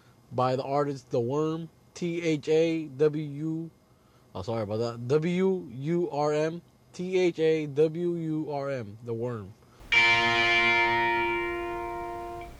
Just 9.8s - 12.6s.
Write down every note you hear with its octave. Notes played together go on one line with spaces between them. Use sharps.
F4 A#4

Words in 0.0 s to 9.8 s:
by the artist Tha Wurm. T H A W U. Oh, sorry about that. W U R M. T H A W U R M. Tha Wurm.